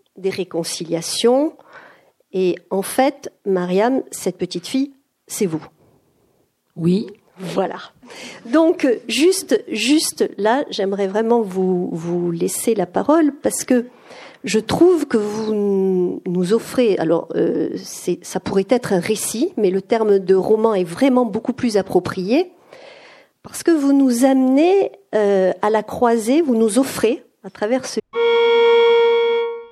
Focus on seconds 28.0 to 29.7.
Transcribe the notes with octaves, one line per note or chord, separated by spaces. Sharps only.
A#4 C#6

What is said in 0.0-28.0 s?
des réconciliations. Et en fait, Mariam, cette petite fille, c'est vous. Oui. Voilà. Donc, juste, juste là, j'aimerais vraiment vous, laisser la parole parce que je trouve que vous nous offrez, alors euh, ça pourrait être un récit, mais le terme de roman est vraiment beaucoup plus approprié, parce que vous nous amenez euh, à la croisée, vous nous offrez, à travers ce